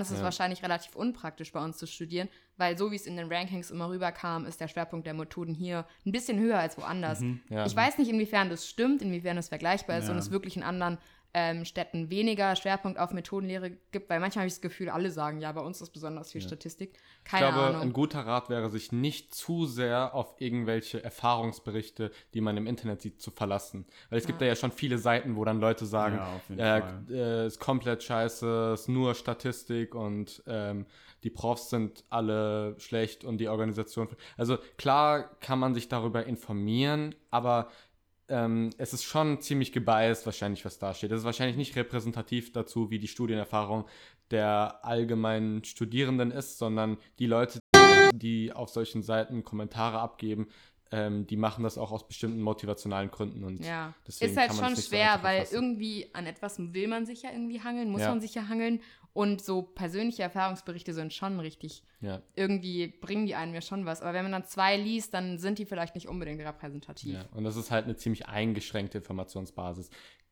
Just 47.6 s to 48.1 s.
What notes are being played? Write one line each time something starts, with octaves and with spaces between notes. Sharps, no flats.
G4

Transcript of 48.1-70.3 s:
die auf solchen Seiten Kommentare abgeben, ähm, die machen das auch aus bestimmten motivationalen Gründen und Ja, deswegen ist halt kann man schon so schwer, einfach weil irgendwie an etwas will man sich ja irgendwie hangeln, muss Ja. man sich ja hangeln. Und so persönliche Erfahrungsberichte sind schon richtig. ja. Irgendwie bringen die einem ja schon was. Aber wenn man dann zwei liest, dann sind die vielleicht nicht unbedingt repräsentativ. Ja, und das ist halt eine ziemlich eingeschränkte Informationsbasis.